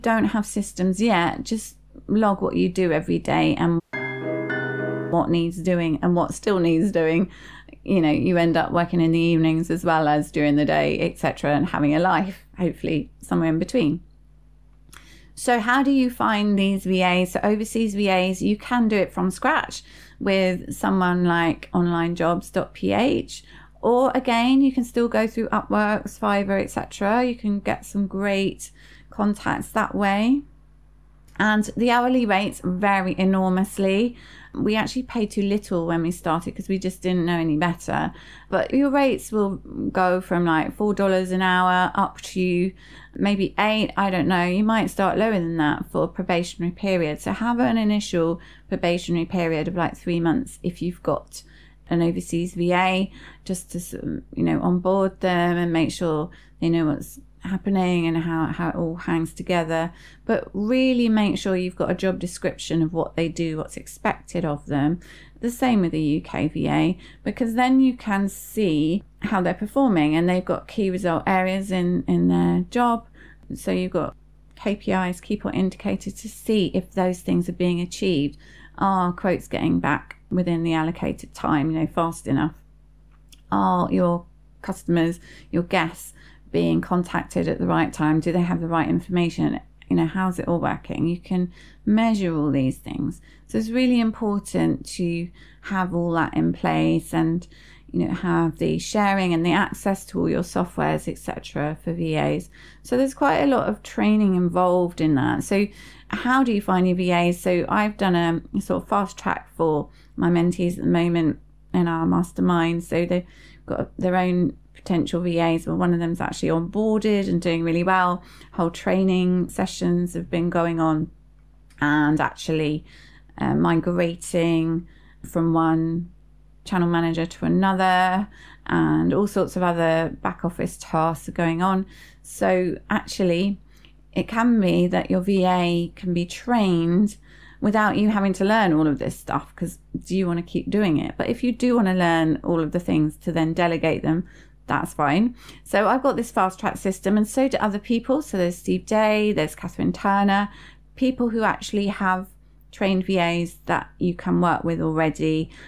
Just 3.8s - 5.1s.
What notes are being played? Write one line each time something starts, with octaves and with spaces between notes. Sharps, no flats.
C3 G#6 C7
E3 G#3 D#4
C3 F#6 A6
E3 G#3 D#4